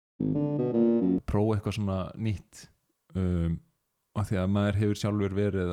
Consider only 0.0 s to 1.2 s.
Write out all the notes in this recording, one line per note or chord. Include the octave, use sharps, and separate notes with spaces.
G#1
D3
B2
A#2
F#2